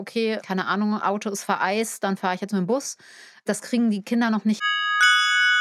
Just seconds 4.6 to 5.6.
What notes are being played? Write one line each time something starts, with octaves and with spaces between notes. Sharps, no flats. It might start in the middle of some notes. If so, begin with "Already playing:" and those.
Already playing: D#6 G#6 C#7 F#7
F#6 C#7 F#7